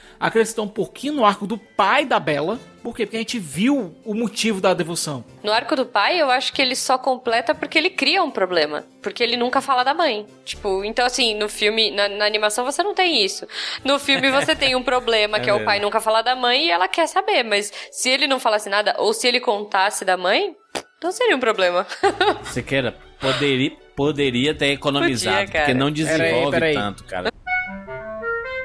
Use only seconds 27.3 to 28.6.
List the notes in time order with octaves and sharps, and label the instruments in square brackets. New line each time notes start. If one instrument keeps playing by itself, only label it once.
[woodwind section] F#5
G3
C3
A3
A#4
C5